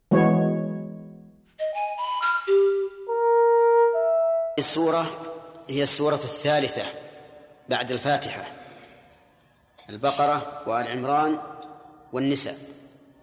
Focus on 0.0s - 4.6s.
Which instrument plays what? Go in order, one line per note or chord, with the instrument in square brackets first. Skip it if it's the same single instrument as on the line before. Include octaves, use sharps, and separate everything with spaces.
[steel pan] E3 F#3 G#3 B3 C#5
[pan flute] D#5
G#5
B5
F6
G4
[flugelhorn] A#4
E5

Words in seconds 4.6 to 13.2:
السورة هي السورة الثالثة بعد الفاتحة البقرة وآل عمران والنساء.